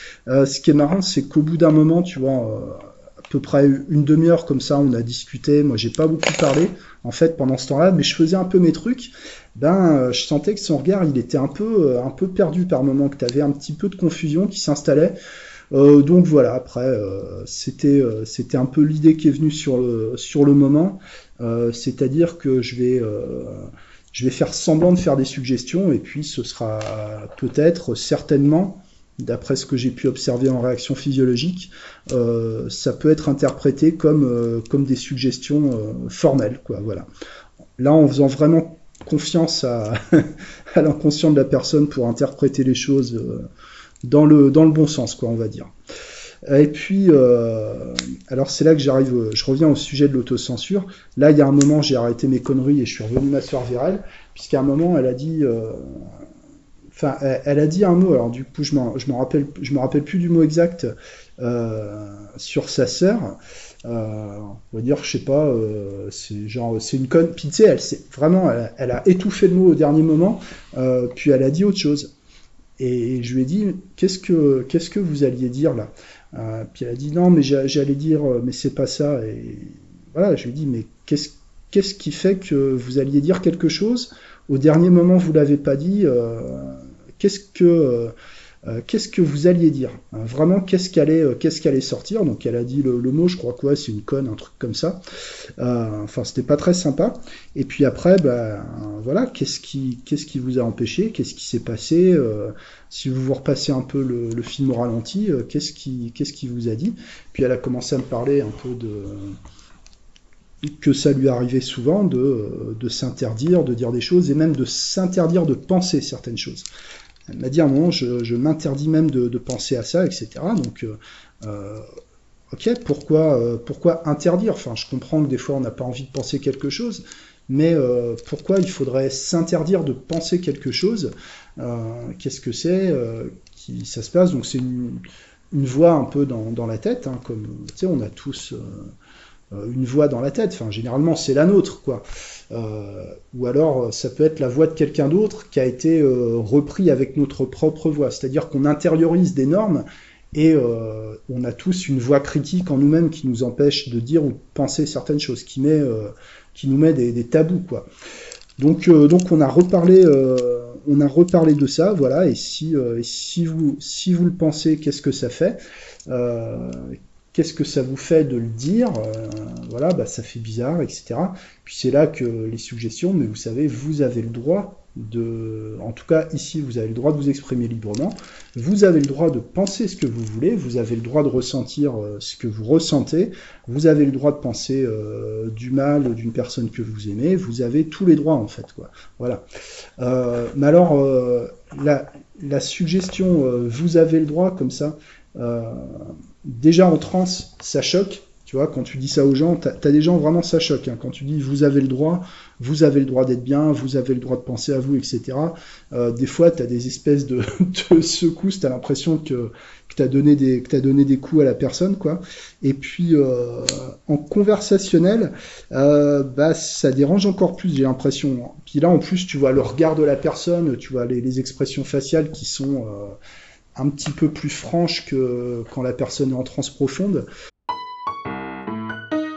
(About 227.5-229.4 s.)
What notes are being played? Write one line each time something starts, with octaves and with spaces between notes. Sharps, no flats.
B5
C#6
C2
A2
F#6
D#4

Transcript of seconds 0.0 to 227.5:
ce qui est marrant, c'est qu'au bout d'un moment, tu vois, à peu près une demi-heure comme ça, on a discuté. Moi, j'ai pas beaucoup parlé en fait pendant ce temps-là, mais je faisais un peu mes trucs. Ben, je sentais que son regard, il était un peu un peu perdu par moment, que tu avais un petit peu de confusion qui s'installait. Euh, donc voilà, après euh, c'était euh, c'était un peu l'idée qui est venue sur le sur le moment, c'est-à-dire que je vais je vais faire semblant de faire des suggestions et puis ce sera peut-être certainement d'après ce que j'ai pu observer en réaction physiologique, euh, ça peut être interprété comme, euh, comme des suggestions formelles. Quoi, voilà. Là, en faisant vraiment confiance à, à l'inconscient de la personne pour interpréter les choses dans, le, dans le bon sens, quoi, on va dire. Et puis, alors c'est là que j'arrive, je reviens au sujet de l'autocensure. Là, il y a un moment, j'ai arrêté mes conneries et je suis revenu m'asseoir vers elle, puisqu'à un moment, elle a dit, Enfin, elle, a dit un mot. Alors du coup, je je me rappelle, je me rappelle plus du mot exact euh, sur sa sœur. Euh, on va dire, je sais pas, euh, c'est genre, c'est une conne. Puis elle, vraiment, elle, a étouffé le mot au dernier moment. Euh, puis elle a dit autre chose. Et je lui ai dit, qu'est-ce que, qu'est-ce que vous alliez dire là? Euh, Puis elle a dit non, mais j'allais dire, mais c'est pas ça. Et voilà, je lui ai dit, mais qu'est-ce, qu'est-ce qui fait que vous alliez dire quelque chose? Au dernier moment, vous l'avez pas dit. Euh, qu'est-ce que euh, euh, qu'est-ce que vous alliez dire hein, Vraiment, qu'est-ce qu'elle allait, qu'est-ce qu'elle sortir Donc, elle a dit le, mot, je crois quoi, c'est une conne, un truc comme ça. enfin, c'était pas très sympa. Et puis après, ben voilà, qu'est-ce qui, qu'est-ce qui vous a empêché? Qu'est-ce qui s'est passé? Si vous vous repassez un peu le, film au ralenti, qu'est-ce qui, qu'est-ce qui vous a dit? Puis elle a commencé à me parler un peu de que ça lui arrivait souvent de, de s'interdire, de dire des choses, et même de s'interdire de penser certaines choses. Elle m'a dit à un moment, je, je m'interdis même de, de, penser à ça, etc. Donc, euh, euh, ok, pourquoi, euh, pourquoi interdire? Enfin, je comprends que des fois on n'a pas envie de penser quelque chose, mais pourquoi il faudrait s'interdire de penser quelque chose? Qu'est-ce que c'est qui ça se passe? Donc c'est une, une voix un peu dans, dans la tête, hein, comme tu sais, on a tous une voix dans la tête. Enfin, généralement, c'est la nôtre, quoi. Euh, ou alors, euh, ça peut être la voix de quelqu'un d'autre qui a été repris avec notre propre voix. C'est-à-dire qu'on intériorise des normes et on a tous une voix critique en nous-mêmes qui nous empêche de dire ou de penser certaines choses, qui met, qui nous met des, tabous, quoi. Donc, donc, on a reparlé. on a reparlé de ça, voilà. Et si, si vous, si vous le pensez, qu'est-ce que ça fait? Qu'est-ce que ça vous fait de le dire euh, Voilà, bah, ça fait bizarre, etc. Puis c'est là que les suggestions, mais vous savez, vous avez le droit de, en tout cas ici, vous avez le droit de vous exprimer librement. Vous avez le droit de penser ce que vous voulez. Vous avez le droit de ressentir euh, ce que vous ressentez. Vous avez le droit de penser euh, du mal d'une personne que vous aimez. Vous avez tous les droits en fait, quoi. Voilà. Euh, mais alors, la, la suggestion, vous avez le droit comme ça déjà en transe, ça choque. Tu vois, quand tu dis ça aux gens, t'as as des gens vraiment ça choque. Hein. Quand tu dis vous avez le droit, vous avez le droit d'être bien, vous avez le droit de penser à vous, etc. Euh, des fois, t'as des espèces de, de secousses, t'as l'impression que que t'as donné des as donné des coups à la personne, quoi. Et puis euh, en conversationnel, euh, bah ça dérange encore plus, j'ai l'impression. Puis là, en plus, tu vois le regard de la personne, tu vois les, les expressions faciales qui sont euh, un petit peu plus franche que quand la personne est en transe profonde.